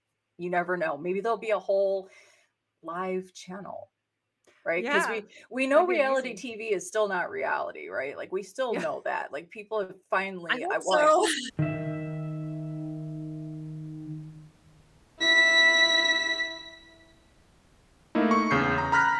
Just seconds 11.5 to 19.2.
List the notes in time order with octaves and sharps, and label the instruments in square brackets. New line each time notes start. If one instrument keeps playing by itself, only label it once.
[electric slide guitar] D#3 E5
[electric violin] E4 B6
[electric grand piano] A3 A#3 D#4 E4
C#6
E2 C#3 G6 C7
A#5
A#5 B5 F6 F#6 A#6 B6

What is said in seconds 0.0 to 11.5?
You never know. Maybe there'll be a whole live channel right because Yeah, we we know reality tv is still not reality right like we still Yeah. know that like people have finally I hope well, I so.